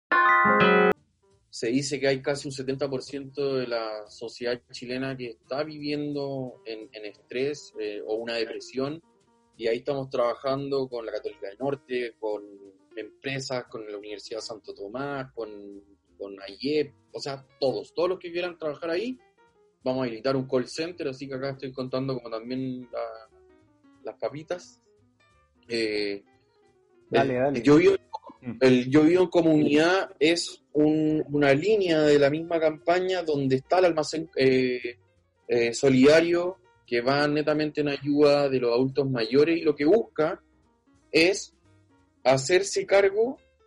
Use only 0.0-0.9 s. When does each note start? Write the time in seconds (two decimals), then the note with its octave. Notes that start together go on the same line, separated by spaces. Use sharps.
0.12 F4 D#5 G5 C#6 F6 F#6 A6
0.25 D#6 B6
0.44 G#3 C4 C5
0.60 F#3 B5